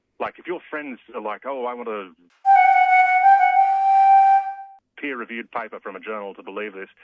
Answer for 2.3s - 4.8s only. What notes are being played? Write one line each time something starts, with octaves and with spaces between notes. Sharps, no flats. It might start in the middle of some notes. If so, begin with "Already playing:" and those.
G5
F#5
G5
F#5
F#5
F#5
G5
F#5
G5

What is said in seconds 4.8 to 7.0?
peer-reviewed paper from a journal to believe this,